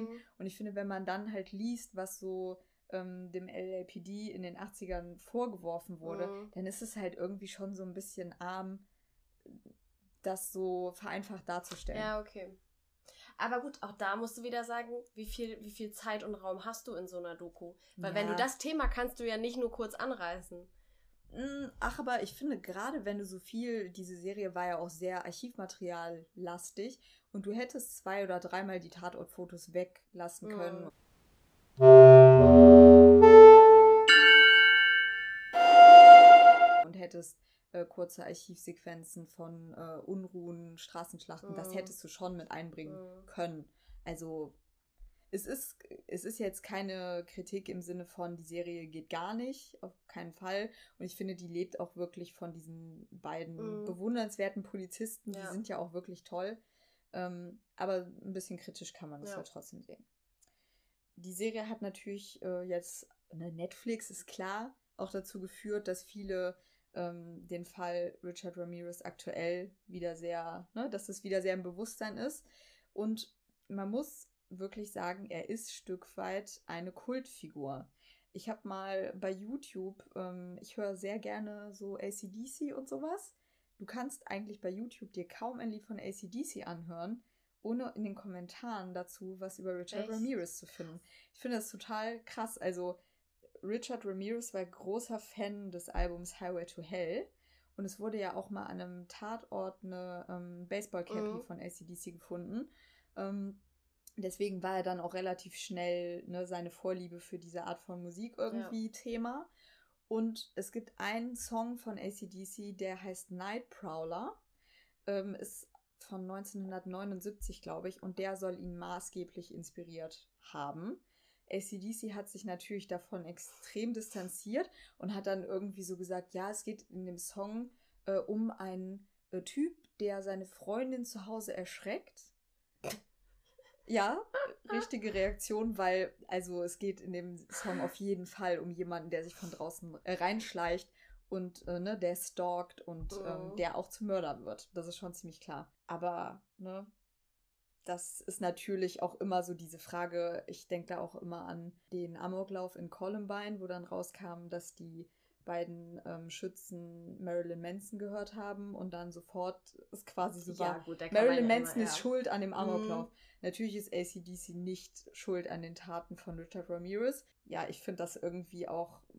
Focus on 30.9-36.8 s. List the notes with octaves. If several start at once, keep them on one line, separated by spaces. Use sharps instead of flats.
C3
E2
A4
F6 G6 A6 C#7 F7 F#7
F5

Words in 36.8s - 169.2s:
und hättest äh, kurze Archivsequenzen von äh, Unruhen, Straßenschlachten, das Mhm. hättest du schon mit einbringen Mhm. können. Also es ist, es ist jetzt keine Kritik im Sinne von, die Serie geht gar nicht, auf keinen Fall. Und ich finde, die lebt auch wirklich von diesen beiden Mhm. bewundernswerten Polizisten. Die Ja. sind ja auch wirklich toll. Ähm, aber ein bisschen kritisch kann man das Ja. halt trotzdem sehen. Die Serie hat natürlich äh, jetzt, ne, Netflix ist klar, auch dazu geführt, dass viele ähm, den Fall Richard Ramirez aktuell wieder sehr, ne, dass es wieder sehr im Bewusstsein ist. Und man muss wirklich sagen, er ist Stück weit eine Kultfigur. Ich habe mal bei YouTube, ähm, ich höre sehr gerne so ACDC und sowas. Du kannst eigentlich bei YouTube dir kaum ein Lied von ACDC anhören, ohne in den Kommentaren dazu was über Richard Echt? Ramirez zu finden. Ich finde das total krass. Also, Richard Ramirez war großer Fan des Albums Highway to Hell. Und es wurde ja auch mal an einem Tatort eine ähm, Baseball-Cappy Mhm. von ACDC gefunden. Ähm, deswegen war er dann auch relativ schnell ne, seine Vorliebe für diese Art von Musik irgendwie Thema. Und es gibt einen Song von ACDC, der heißt Night Prowler. Ähm, ist von 1979, glaube ich, und der soll ihn maßgeblich inspiriert haben. ACDC hat sich natürlich davon extrem distanziert und hat dann irgendwie so gesagt, ja, es geht in dem Song äh, um einen äh, Typ, der seine Freundin zu Hause erschreckt. Ja, richtige Reaktion, weil, also es geht in dem Song auf jeden Fall um jemanden, der sich von draußen äh, reinschleicht und äh, ne, der stalkt und ähm, Mhm. der auch zum Mörder wird. Das ist schon ziemlich klar. Aber, ne, das ist natürlich auch immer so diese Frage, ich denke da auch immer an den Amoklauf in Columbine, wo dann rauskam, dass die beiden ähm, Schützen Marilyn Manson gehört haben und dann sofort es quasi so war, gut, Marilyn ja Manson immer, ist ja. schuld an dem Amoklauf. Mhm. Natürlich ist ACDC nicht schuld an den Taten von Richard Ramirez. Ja, ich finde das irgendwie auch